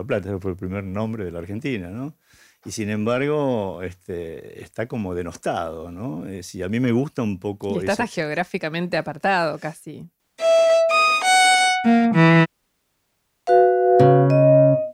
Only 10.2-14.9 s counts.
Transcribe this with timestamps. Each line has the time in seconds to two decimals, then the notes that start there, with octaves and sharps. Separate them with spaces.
10.40 E5
10.91 D#6
11.24 F#5
11.84 A#3
12.14 E3
13.47 F#4 B4 F5
13.99 C#3
14.30 D#5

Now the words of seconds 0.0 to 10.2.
Plata, ese fue el primer nombre de la Argentina, ¿no? Y sin embargo, este, está como denostado, ¿no? y a mí me gusta un poco... Y está geográficamente apartado casi.